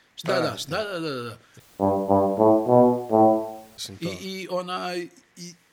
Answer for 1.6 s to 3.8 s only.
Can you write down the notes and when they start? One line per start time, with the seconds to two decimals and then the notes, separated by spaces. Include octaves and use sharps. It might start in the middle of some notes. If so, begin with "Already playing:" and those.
1.80 G2
2.09 G2
2.39 A2
2.68 B2
3.12 A2